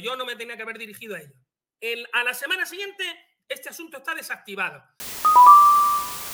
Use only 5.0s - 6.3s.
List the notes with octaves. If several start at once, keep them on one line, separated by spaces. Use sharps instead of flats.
D#6
B5
D6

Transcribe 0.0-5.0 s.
Yo no me tenía que haber dirigido a ello. El, a la semana siguiente, este asunto está desactivado.